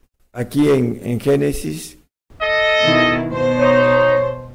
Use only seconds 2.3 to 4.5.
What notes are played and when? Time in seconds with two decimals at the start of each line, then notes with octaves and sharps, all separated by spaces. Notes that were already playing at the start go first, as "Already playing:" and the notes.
2.42 A4 D#5
2.83 B2 D#3 E4
3.31 B2 C5
3.60 D#4 C#5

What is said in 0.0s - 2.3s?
aquí en, en Génesis